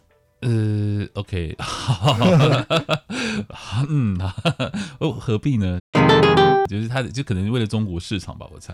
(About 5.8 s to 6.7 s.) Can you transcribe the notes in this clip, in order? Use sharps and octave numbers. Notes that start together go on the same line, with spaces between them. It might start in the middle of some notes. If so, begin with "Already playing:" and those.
F2 C3 D#3 G#3
A4
G#4
G4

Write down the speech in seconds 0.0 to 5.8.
呃，OK，好，嗯，哦，何必呢？